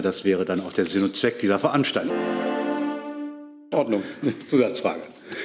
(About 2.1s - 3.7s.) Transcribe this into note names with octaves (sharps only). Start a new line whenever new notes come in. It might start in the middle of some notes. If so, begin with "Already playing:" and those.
Already playing: D3 F3 A3 C4
D4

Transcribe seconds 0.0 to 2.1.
Das wäre dann auch der Sinn und Zweck dieser Veranstaltung.